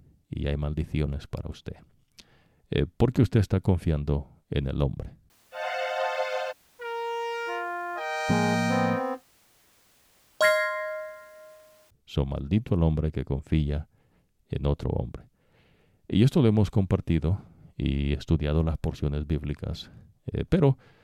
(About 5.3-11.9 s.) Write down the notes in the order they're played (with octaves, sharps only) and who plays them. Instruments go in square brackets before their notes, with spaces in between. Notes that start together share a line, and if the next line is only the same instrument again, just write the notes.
[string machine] C5 D#5 F5 F#5 A5
[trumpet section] A#4
[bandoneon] F4
[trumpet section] A#4 D#5 G5
[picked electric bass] A2 F3 A#3 [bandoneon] G#3
[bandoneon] B3 C4
[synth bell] D#5 C6 F6 G#6 A#6 C7